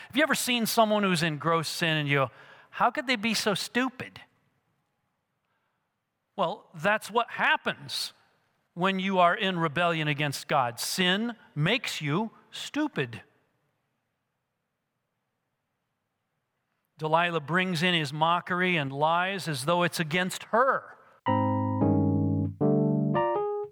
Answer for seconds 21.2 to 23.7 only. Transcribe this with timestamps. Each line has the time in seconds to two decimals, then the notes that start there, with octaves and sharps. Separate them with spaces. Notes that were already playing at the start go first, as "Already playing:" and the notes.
21.26 G#2 C4 A#5 B5
21.81 G2 D#3 G#3 C#4
22.61 D3 G3 A3
23.14 F4 D5 A#5
23.36 G#4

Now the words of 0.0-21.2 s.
Have you ever seen someone who's in gross sin and you go, how could they be so stupid? Well, that's what happens when you are in rebellion against God. Sin makes you stupid. Delilah brings in his mockery and lies as though it's against her